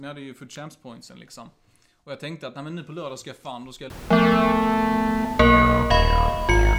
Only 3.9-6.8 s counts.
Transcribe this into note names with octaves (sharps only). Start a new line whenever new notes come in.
F3 A3 B3
B1 A#3 A#4
D#1 D#5 F5 B5
G#1 F4 C#7